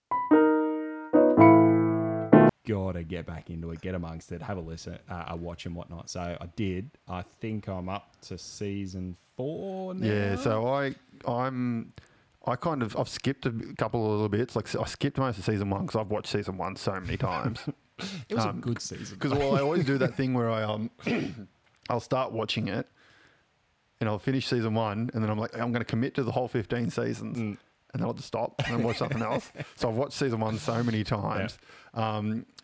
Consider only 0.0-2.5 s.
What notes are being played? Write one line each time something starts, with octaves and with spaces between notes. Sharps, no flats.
B5
D#4 A#4
B3 D#4 F4 C#5 D#5
A2 E3 E4 F5 B5 C#7
B2 D#3 A3 F4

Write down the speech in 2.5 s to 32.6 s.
Got to get back into it, get amongst it, have a listen, uh, a watch and whatnot. So I did. I think I'm up to season four now. Yeah, so I I'm I kind of I've skipped a couple of little bits. Like I skipped most of season one because I've watched season one so many times. It was Um, a good season. Because well, I always do that thing where I um I'll start watching it and I'll finish season one and then I'm like I'm going to commit to the whole 15 seasons. Mm. And then I'll just stop and watch something else. So I've watched season one so many times. Um,